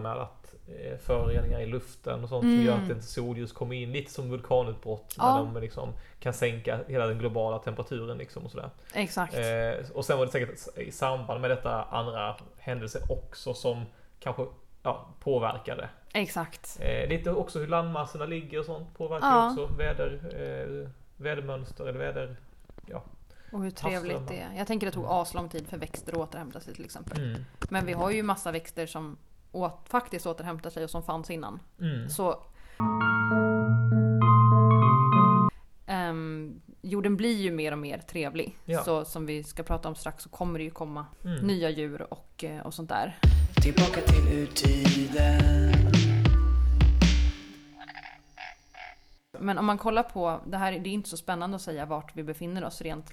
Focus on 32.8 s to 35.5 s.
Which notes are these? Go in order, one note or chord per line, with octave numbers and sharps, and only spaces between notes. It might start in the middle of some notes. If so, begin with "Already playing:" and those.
Already playing: A2 A3 A#5 C#6 D#6
A2 C#6 F6
A3
A#2
A3
A#2 C6 D#6
A3
C#6
C3 C6 D#6
F#3 A3 C6 D#6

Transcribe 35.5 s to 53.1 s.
ehm, jorden blir ju mer och mer trevlig. Ja. Så som vi ska prata om strax så kommer det ju komma Mm. nya djur och, eh, och sånt där. Tillbaka till urtiden. Men om man kollar på, det här det är inte så spännande att säga vart vi befinner oss rent